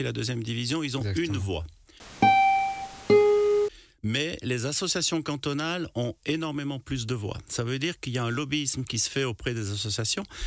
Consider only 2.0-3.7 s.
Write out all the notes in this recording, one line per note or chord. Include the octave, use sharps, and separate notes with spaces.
G5
G#4